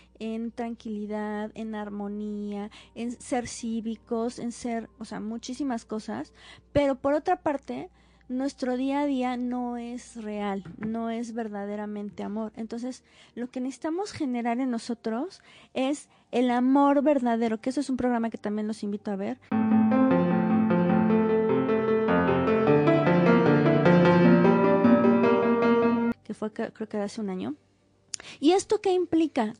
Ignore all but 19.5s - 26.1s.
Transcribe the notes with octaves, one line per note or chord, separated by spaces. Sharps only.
A2
A2
C4
F3
A2
A2
F3
A2
A3
A3
C3
A3
A3
F2
C3
A3
D3
E4
F3
A#3
D3
E4
F3
F3
A#2
G3
D4
A#2
G3
A#3
A#3
A#3
A#3